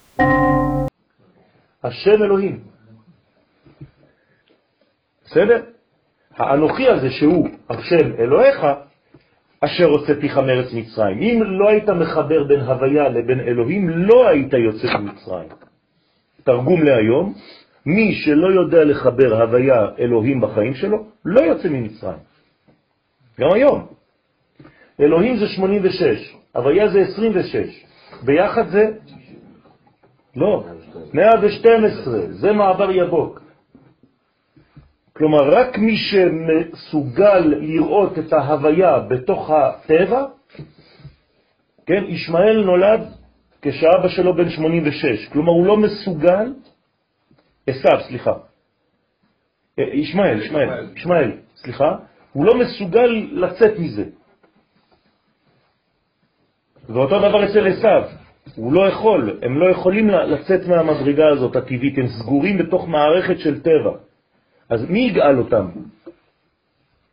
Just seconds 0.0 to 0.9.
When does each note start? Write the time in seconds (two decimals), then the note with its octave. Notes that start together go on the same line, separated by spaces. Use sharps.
0.19 G1 C#3 C4 D4 F#5 A#6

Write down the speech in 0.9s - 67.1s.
השם אלוהים. בסדר? האנוכי הזה שהוא השם אלוהיך, אשר הוצאתיך מארץ מצרים. אם לא היית מחבר בין הוויה לבין אלוהים, לא היית יוצא ממצרים. תרגום להיום, מי שלא יודע לחבר הוויה אלוהים בחיים שלו, לא יוצא ממצרים. גם היום. אלוהים זה 86, הוויה זה 26, ביחד זה? לא, 112, זה מעבר יבוק. כלומר, רק מי שמסוגל לראות את ההוויה בתוך הטבע, כן, ישמעאל נולד כשאבא שלו בן 86, כלומר הוא לא מסוגל, עשיו, סליחה, אה, ישמעאל, ישמעאל, ישמעאל, סליחה, הוא לא מסוגל לצאת מזה. ואותו דבר אצל עשיו, הוא לא יכול, הם לא יכולים לצאת מהמדרגה הזאת הטבעית, הם סגורים בתוך מערכת של טבע. אז מי יגאל אותם?